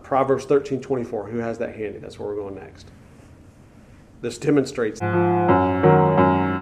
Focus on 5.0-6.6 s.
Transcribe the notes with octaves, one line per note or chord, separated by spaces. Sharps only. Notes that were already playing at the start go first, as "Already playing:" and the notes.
Already playing: G#2 F3
F3
F#2
D#3 F#3
F#2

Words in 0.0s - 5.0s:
Proverbs 13 24. Who has that handy? That's where we're going next. This demonstrates